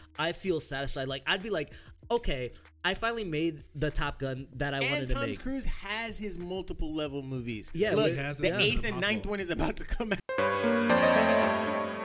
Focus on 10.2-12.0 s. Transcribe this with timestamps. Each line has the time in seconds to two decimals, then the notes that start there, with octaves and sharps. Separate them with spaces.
10.29 C5
10.38 G2 B4 C#5
10.64 A#3
10.89 F2 C5 D5
11.03 C#5 D#5
11.16 A3 D5 E5
11.28 C5 D5
11.41 G2 C#5 D#5
11.67 G2